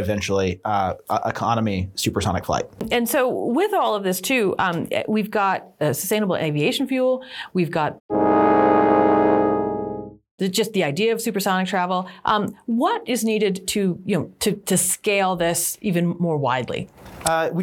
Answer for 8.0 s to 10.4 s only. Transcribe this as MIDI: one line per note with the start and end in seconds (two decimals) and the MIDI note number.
8.13 10.12 36
8.13 10.12 44
8.13 10.12 57
8.13 10.12 63
8.13 10.12 68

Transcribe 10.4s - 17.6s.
the, just the idea of supersonic travel. Um, what is needed to you know to, to scale this even more widely? Uh, we